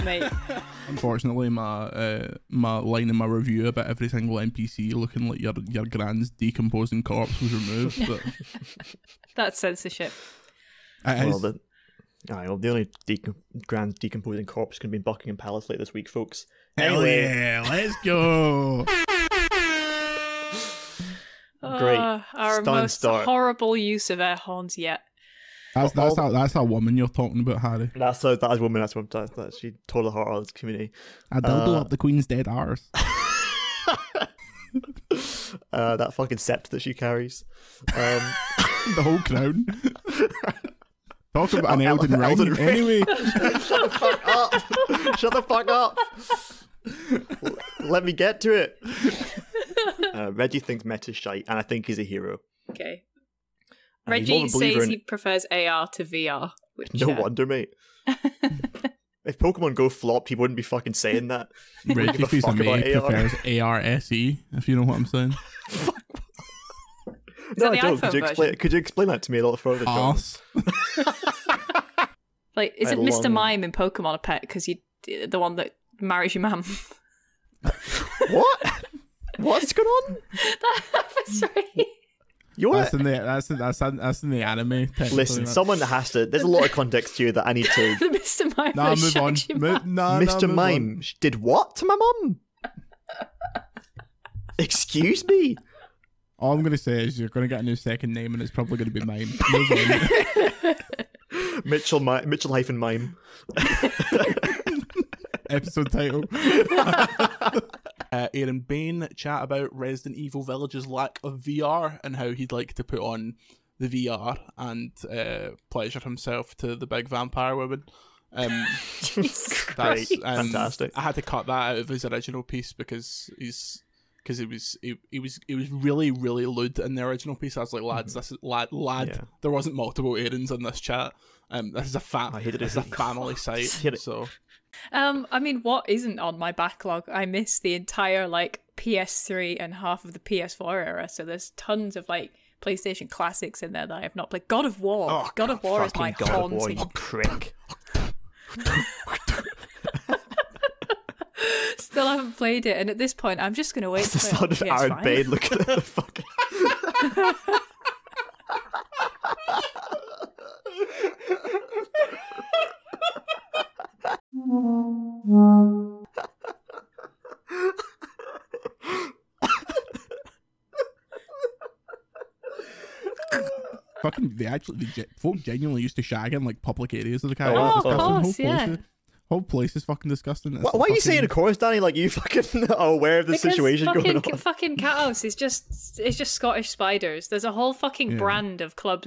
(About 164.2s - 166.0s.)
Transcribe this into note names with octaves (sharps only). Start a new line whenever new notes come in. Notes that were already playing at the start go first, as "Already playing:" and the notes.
C4
B3
A#3
G#3